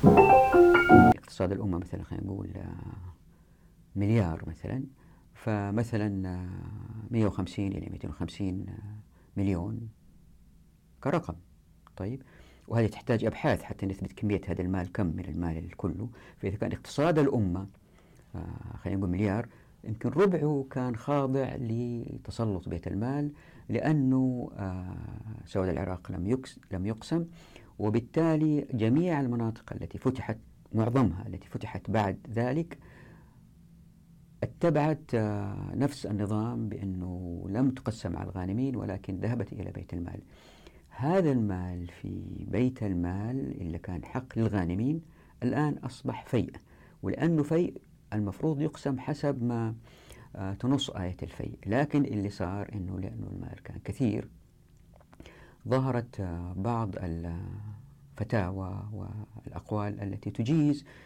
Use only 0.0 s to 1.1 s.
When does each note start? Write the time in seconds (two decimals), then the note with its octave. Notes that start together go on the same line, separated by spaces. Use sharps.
0.03 C#2 C#3
0.17 G4 A5 E7
0.29 C5 G5
0.52 F4 F6
0.74 F6 C#7
0.89 B1 F2 A#2 F3 F#5